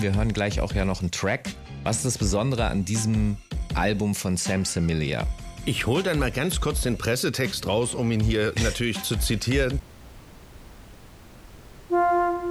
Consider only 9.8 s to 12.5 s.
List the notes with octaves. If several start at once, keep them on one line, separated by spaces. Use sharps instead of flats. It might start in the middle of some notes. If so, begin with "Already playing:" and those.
F4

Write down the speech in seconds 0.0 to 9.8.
Wir hören gleich auch ja noch einen Track. Was ist das Besondere an diesem Album von Sam Semilia? Ich hole dann mal ganz kurz den Pressetext raus, um ihn hier natürlich zu zitieren.